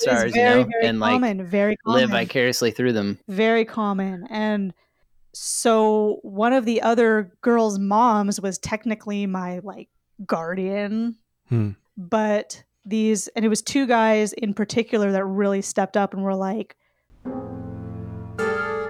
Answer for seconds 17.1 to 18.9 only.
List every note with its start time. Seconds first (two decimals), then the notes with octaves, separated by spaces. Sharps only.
17.25 F2 A2 B3 C4 G#4
18.39 G3 A3 G#4 A4 D5 F6